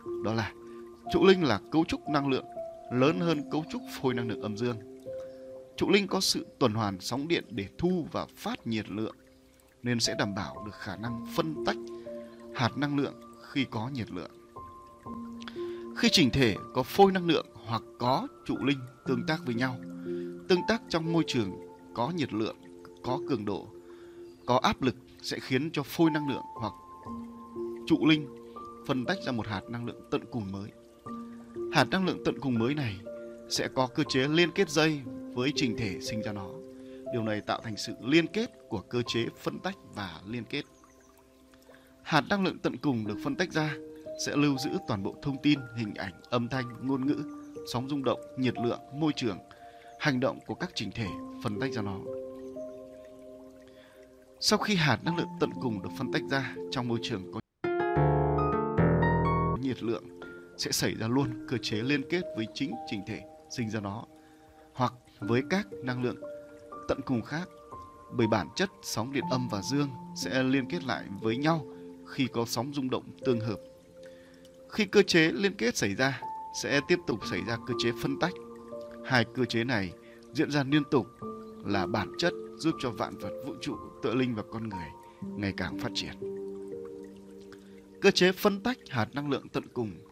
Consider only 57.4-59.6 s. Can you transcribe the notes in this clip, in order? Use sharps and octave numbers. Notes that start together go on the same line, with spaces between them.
F4
G#4
D2
D#6
A3
E1
A#5
C#6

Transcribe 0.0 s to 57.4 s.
đó là trụ linh là cấu trúc năng lượng lớn hơn cấu trúc phôi năng lượng âm dương. Trụ linh có sự tuần hoàn sóng điện để thu và phát nhiệt lượng nên sẽ đảm bảo được khả năng phân tách hạt năng lượng khi có nhiệt lượng. Khi chỉnh thể có phôi năng lượng hoặc có trụ linh tương tác với nhau, tương tác trong môi trường có nhiệt lượng, có cường độ, có áp lực sẽ khiến cho phôi năng lượng hoặc trụ linh phân tách ra một hạt năng lượng tận cùng mới. Hạt năng lượng tận cùng mới này sẽ có cơ chế liên kết dây với trình thể sinh ra nó. Điều này tạo thành sự liên kết của cơ chế phân tách và liên kết. Hạt năng lượng tận cùng được phân tách ra sẽ lưu giữ toàn bộ thông tin, hình ảnh, âm thanh, ngôn ngữ, sóng rung động, nhiệt lượng, môi trường, hành động của các trình thể phân tách ra nó. Sau khi hạt năng lượng tận cùng được phân tách ra trong môi trường có